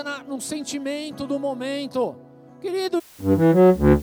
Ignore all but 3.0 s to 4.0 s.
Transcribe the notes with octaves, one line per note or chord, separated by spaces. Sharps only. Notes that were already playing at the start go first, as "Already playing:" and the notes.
G2
E3
F#3
D2